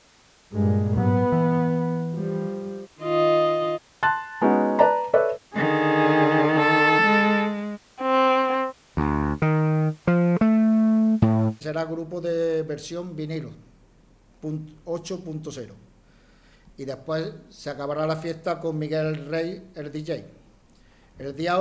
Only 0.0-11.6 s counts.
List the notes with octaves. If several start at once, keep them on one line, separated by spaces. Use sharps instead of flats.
G2 A#2 G#3
G#2 F#3 B3
E3
F3 G3
D#3 F4 D#5
A5 C6 F#6 A6
G#3 B3 C#4 D#4 F#4
B4 D5 A5 A#5
A4 B4 C#5 D5 E5
D3 D#3 G#4
A4
G#3
C4
D2
D#3
F3
A3
A2